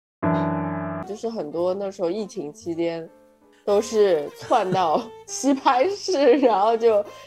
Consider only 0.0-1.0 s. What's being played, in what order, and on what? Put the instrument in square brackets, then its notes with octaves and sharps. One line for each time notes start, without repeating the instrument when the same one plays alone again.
[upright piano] F#2 E3 D4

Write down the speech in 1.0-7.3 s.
就是很多那时候疫情期间，都是窜到 棋牌室，然后就